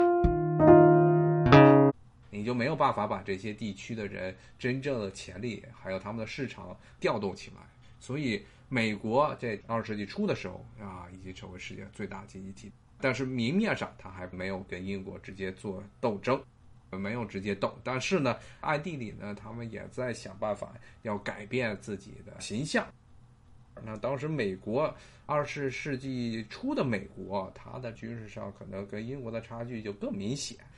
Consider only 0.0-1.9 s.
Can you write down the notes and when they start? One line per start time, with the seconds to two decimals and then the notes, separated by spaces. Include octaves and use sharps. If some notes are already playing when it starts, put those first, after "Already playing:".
Already playing: F4
0.24 D#3
0.60 D#4
0.67 F4
1.46 B2
1.52 C#3 D#4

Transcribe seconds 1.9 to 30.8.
你就没有办法把这些地区的人真正的潜力还有他们的市场调动起来。所以，美国在二十世纪初的时候啊，已经成为世界最大经济体。但是明面上，他还没有跟英国直接做斗争，没有直接斗。但是呢，暗地里呢，他们也在想办法要改变自己的形象。那当时美国二十世纪初的美国，它的军事上可能跟英国的差距就更明显